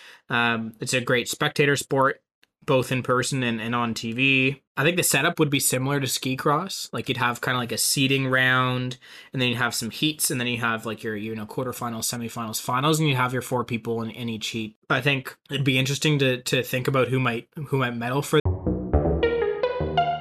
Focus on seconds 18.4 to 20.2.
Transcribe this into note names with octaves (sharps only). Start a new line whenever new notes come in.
F#2
B1
D2
E2
A#4
G#4
B4
D#2
F5